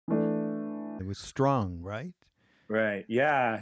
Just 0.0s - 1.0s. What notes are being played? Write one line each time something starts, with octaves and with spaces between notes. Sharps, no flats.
E3 A3 D4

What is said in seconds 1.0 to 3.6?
it was strong right? Right. Yeah